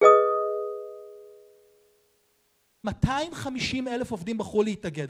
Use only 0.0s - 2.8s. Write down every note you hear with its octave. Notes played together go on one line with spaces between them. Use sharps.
G#4 B4 D#5 D#6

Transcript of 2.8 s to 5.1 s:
250 אלף עובדים בחרו להתאגד.